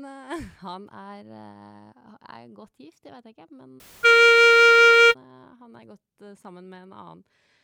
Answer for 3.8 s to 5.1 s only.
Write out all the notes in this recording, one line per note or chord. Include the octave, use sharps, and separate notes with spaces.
A#4